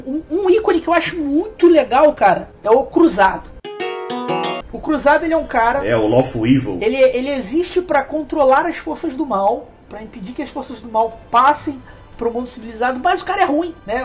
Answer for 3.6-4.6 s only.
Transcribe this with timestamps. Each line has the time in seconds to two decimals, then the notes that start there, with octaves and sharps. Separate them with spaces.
3.65 G#4
3.80 F#4 A#4 E5
4.10 B3
4.28 E3 F#3
4.43 D#5 F5 C#6